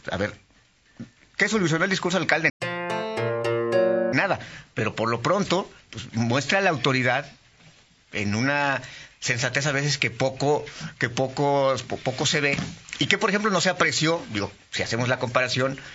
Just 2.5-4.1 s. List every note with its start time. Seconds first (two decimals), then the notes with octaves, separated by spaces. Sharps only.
2.62 F3
2.90 A3
3.17 A#2
3.45 A#2
3.72 F#3